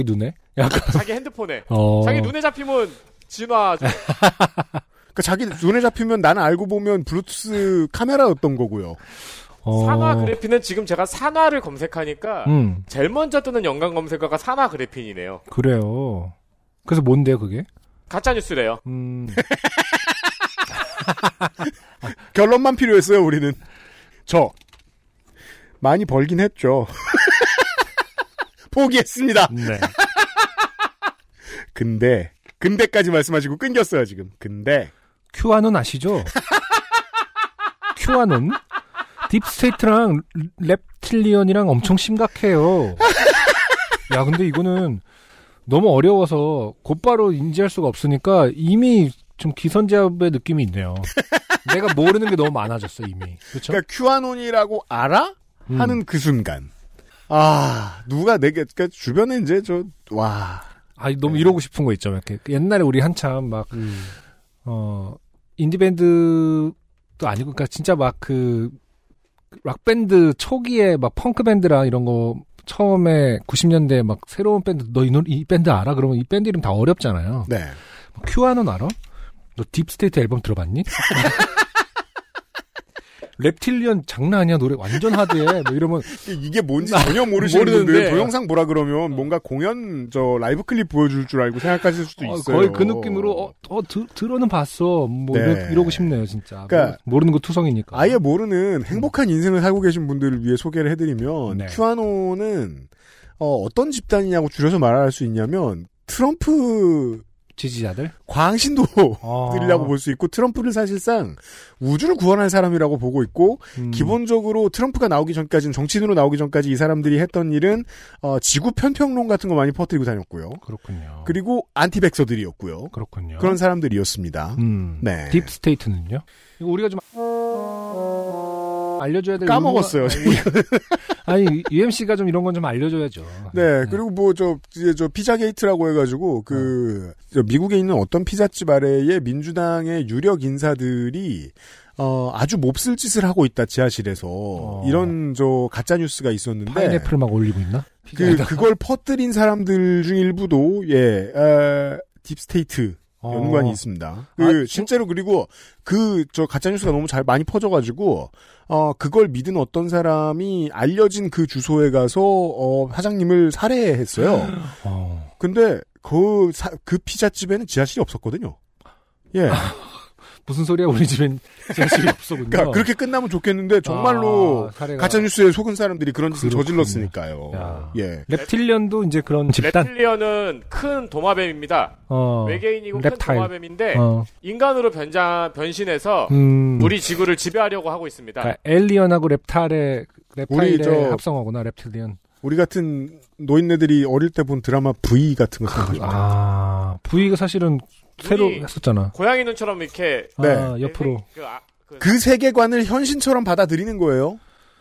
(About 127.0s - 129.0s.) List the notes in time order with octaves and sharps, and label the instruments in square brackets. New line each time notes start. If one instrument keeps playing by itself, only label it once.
[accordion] A#3
G#3
F#3
F3